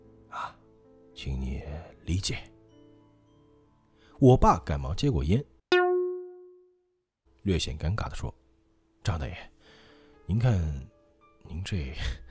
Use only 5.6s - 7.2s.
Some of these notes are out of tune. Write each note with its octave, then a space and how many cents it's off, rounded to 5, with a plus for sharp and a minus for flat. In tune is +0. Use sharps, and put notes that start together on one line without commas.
F#4 -40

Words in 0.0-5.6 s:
啊，请你理解。我爸赶忙接过烟，